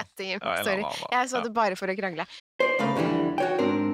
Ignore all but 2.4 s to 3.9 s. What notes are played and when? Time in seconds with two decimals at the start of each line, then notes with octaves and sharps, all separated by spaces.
2.60 C5 D5
2.79 C2 C#3 A3 A#3 F5 B5
2.96 F2 A2 D3 E3 G3
3.38 F#4 C#5 G5
3.59 G#2 C4 D4 A#4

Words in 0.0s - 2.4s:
vet ikke, Ja, Sorry. annen. Jeg sa Ja. det bare for å krangle.